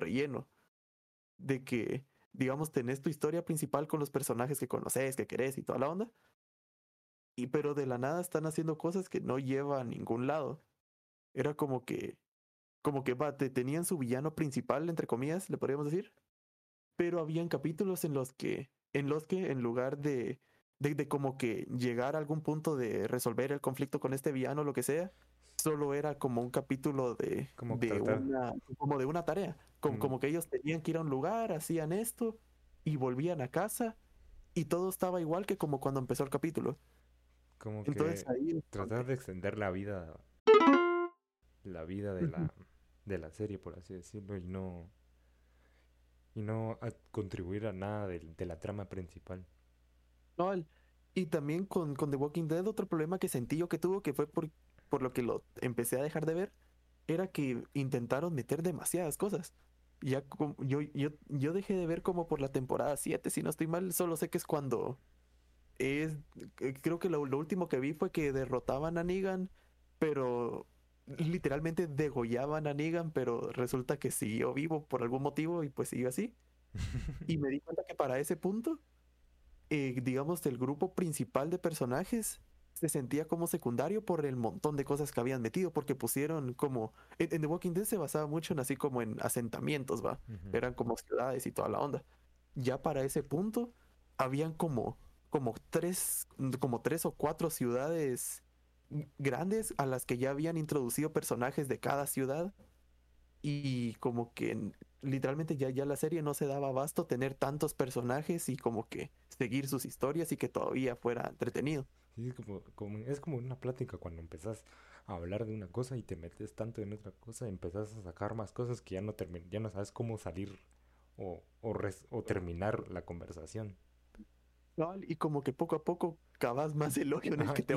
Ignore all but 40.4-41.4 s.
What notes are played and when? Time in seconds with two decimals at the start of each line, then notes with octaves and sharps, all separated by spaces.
40.47 A4
40.54 G#4
40.60 E4
40.67 C#4
40.73 F4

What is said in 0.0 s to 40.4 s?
relleno. De que, digamos, tenés tu historia principal con los personajes que conoces, que querés y toda la onda. Y pero de la nada están haciendo cosas que no llevan a ningún lado. Era como que, como que va, te tenían su villano principal, entre comillas, le podríamos decir. Pero habían capítulos en los que, en los que, en lugar de, de, de como que llegar a algún punto de resolver el conflicto con este villano o lo que sea, solo era como un capítulo de, como de una, como de una tarea. Como, Mm. como que ellos tenían que ir a un lugar, hacían esto y volvían a casa y todo estaba igual que como cuando empezó el capítulo. Como Entonces que ahí tratar de extender la vida,